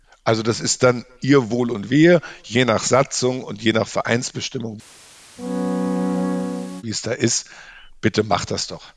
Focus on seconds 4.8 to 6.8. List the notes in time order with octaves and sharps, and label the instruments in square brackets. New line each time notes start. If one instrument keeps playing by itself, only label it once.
[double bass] F#3 C#4 [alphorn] B3